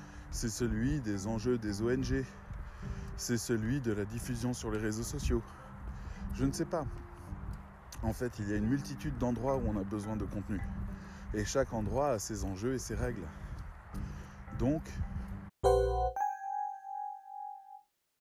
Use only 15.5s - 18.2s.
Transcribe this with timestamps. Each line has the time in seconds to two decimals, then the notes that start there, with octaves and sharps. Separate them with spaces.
15.63 A#1 G4 B4 C5 F#5
16.16 G5 G#5